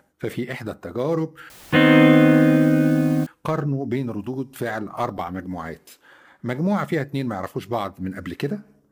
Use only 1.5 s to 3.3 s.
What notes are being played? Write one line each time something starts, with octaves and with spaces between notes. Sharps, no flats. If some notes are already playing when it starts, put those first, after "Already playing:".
D#3 B3 C4 D#4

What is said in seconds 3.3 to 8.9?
قارنوا بين ردود فعل أربع مجموعات. مجموعة فيها اتنين ما يعرفوش بعض من قبل كده.